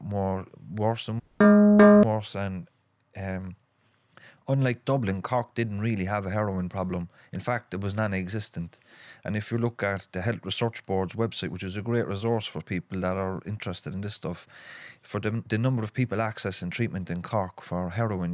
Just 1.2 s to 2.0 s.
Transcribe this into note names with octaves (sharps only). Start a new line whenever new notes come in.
G#3
G#3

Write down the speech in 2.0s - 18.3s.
worse. And um, unlike Dublin, Cork didn't really have a heroin problem. In fact, it was non existent. And if you look at the Health Research Board's website, which is a great resource for people that are interested in this stuff, for the, the number of people accessing treatment in Cork for heroin